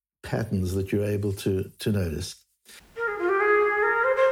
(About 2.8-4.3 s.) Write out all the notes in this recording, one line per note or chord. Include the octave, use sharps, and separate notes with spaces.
A#4
G#4
F4
G4
G#4
A#4
C5
C5